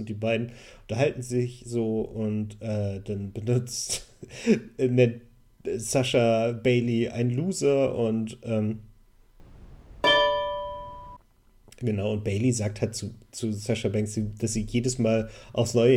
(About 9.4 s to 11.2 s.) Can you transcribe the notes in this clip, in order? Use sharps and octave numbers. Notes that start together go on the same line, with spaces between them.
D5 B5 G7